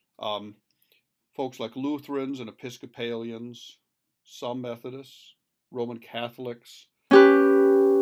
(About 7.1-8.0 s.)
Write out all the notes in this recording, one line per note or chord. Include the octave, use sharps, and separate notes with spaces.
C#4 G4 B4